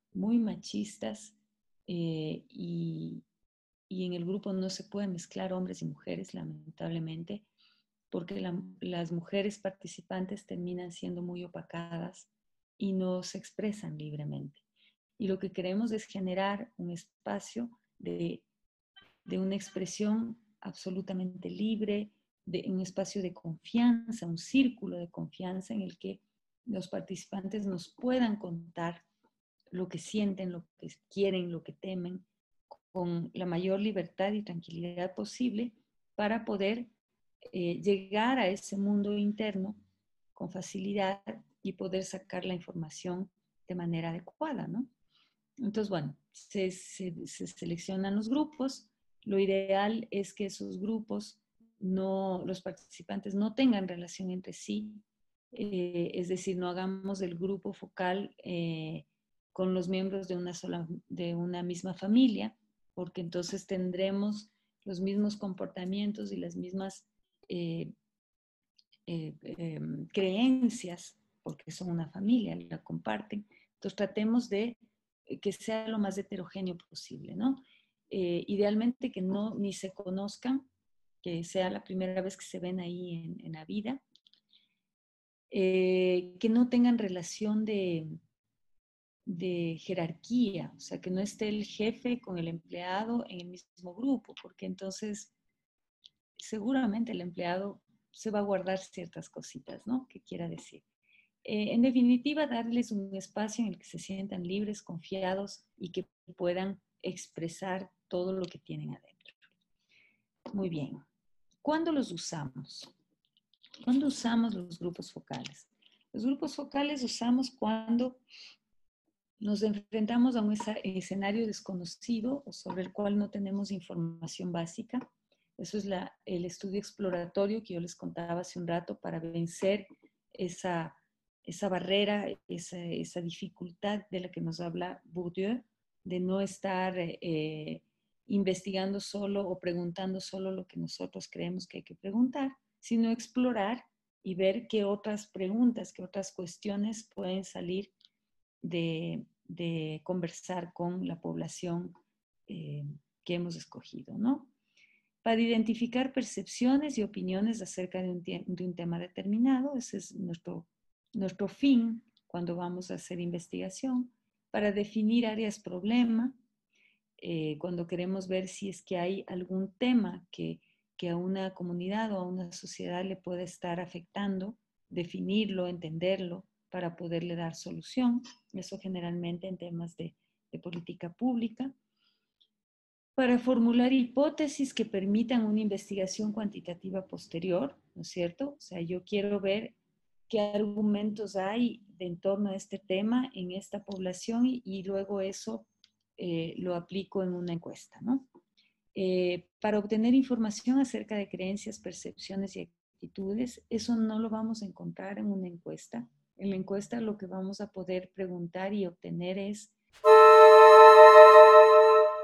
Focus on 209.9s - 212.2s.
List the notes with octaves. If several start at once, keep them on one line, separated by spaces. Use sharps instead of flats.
A4 D#5 C6 E6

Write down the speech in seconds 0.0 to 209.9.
muy machistas eh, y, en el grupo no se puede mezclar hombres y mujeres, lamentablemente, porque las mujeres participantes terminan siendo muy opacadas y no se expresan libremente. Y lo que queremos es generar un espacio de, una expresión absolutamente libre, de un espacio de confianza, un círculo de confianza en el que los participantes nos puedan contar lo que sienten, lo que quieren, lo que temen, con la mayor libertad y tranquilidad posible para poder eh, llegar a ese mundo interno con facilidad y poder sacar la información de manera adecuada, ¿no? Entonces, bueno, se, seleccionan los grupos lo ideal es que esos grupos, no, los participantes no tengan relación entre sí, eh, es decir, no hagamos el grupo focal eh, con los miembros de una, sola, de una misma familia, porque entonces tendremos los mismos comportamientos y las mismas eh, em, creencias, porque son una familia, la comparten. Entonces tratemos de que sea lo más heterogéneo posible, ¿no? idealmente que no ni se conozcan, que sea la primera vez que se ven ahí en, la vida, eh, que no tengan relación de, de jerarquía, o sea, que no esté el jefe con el empleado en el mismo grupo, porque entonces seguramente el empleado se va a guardar ciertas cositas, ¿no? Que quiera decir. Eh, en definitiva, darles un espacio en el que se sientan libres, confiados y que puedan expresar todo lo que tienen adentro. Muy bien. ¿Cuándo los usamos? ¿Cuándo usamos los grupos focales? Los grupos focales usamos cuando nos enfrentamos a un escenario desconocido o sobre el cual no tenemos información básica. Eso es el estudio exploratorio que yo les contaba hace un rato para vencer esa, esa barrera, esa, dificultad de la que nos habla Bourdieu, de no estar eh, investigando solo o preguntando solo lo que nosotros creemos que hay que preguntar, sino explorar y ver qué otras preguntas, qué otras cuestiones pueden salir de, conversar con la población eh, que hemos escogido, ¿no? Para identificar percepciones y opiniones acerca de un, tema determinado, ese es nuestro, nuestro fin cuando vamos a hacer investigación, para definir áreas problema, eh, cuando queremos ver si es que hay algún tema que que a una comunidad o a una sociedad le puede estar afectando, definirlo, entenderlo, para poderle dar solución. Eso generalmente en temas de, política pública. Para formular hipótesis que permitan una investigación cuantitativa posterior, ¿no es cierto? O sea, yo quiero ver qué argumentos hay de en torno a este tema en esta población y, luego eso eh, lo aplico en una encuesta, ¿no? Eh, para obtener información acerca de creencias, percepciones y actitudes, eso no lo vamos a encontrar en una encuesta. En la encuesta lo que vamos a poder preguntar y obtener es